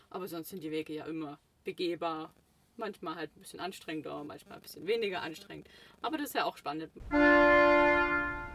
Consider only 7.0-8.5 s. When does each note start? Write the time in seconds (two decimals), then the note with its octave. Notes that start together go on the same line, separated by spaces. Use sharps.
7.13 D4 F4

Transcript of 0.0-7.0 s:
Aber sonst sind die Wege ja immer begehbar Manchmal halt ein bisschen anstrengender, manchmal ein bisschen weniger anstrengend. Aber das ist ja auch spannend.